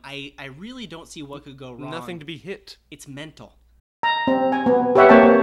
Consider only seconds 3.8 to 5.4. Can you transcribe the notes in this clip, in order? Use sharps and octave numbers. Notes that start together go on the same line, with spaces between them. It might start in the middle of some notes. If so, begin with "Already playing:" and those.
A#5
C4
G#5
B3
G4 B4 C#5 E5 F#5
A#3 C4 C#5 F#5 G5 A5